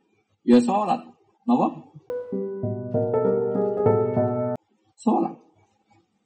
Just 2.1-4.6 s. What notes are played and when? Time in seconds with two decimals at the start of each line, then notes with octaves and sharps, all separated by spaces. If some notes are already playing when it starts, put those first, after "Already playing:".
Already playing: B4
2.32 G3
2.63 B2
2.94 B2 A#4
3.14 A4
3.24 G3 A#4
3.55 G3 G#4
3.77 G#4
3.86 B2 A4
4.17 B2